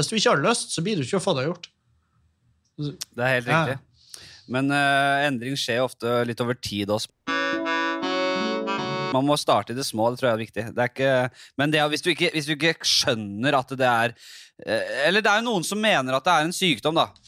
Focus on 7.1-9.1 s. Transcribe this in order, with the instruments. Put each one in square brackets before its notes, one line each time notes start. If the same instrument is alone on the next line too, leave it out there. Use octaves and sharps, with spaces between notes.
[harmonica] E3 [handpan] C#4
[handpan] E4
[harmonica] E3
[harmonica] F#3 [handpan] C#4
[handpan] G3
A3
[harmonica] G3
[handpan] D3 [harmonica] F#3
[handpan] C#3
D3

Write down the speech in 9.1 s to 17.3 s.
Man må starte i det små, det tror jeg er viktig. Det er ikke, men det, hvis, du ikke, hvis du ikke skjønner at det er Eller det er jo noen som mener at det er en sykdom, da.